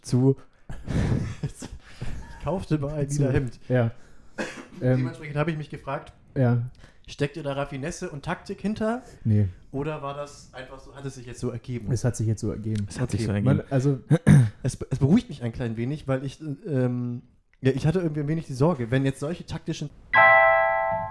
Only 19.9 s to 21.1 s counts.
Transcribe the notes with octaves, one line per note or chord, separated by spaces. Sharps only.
E5 G5 A5 C6 G#6 B6